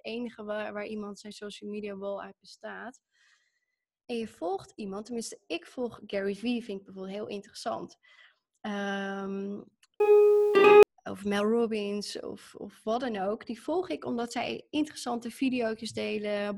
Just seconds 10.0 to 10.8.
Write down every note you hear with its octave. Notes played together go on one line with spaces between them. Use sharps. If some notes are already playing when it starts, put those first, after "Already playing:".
Already playing: G#4
G4
G#4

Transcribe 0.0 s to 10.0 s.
enige waar, waar iemand zijn social media wel uit bestaat. En je volgt iemand, tenminste ik volg Gary Vee, vind ik bijvoorbeeld heel interessant. Um,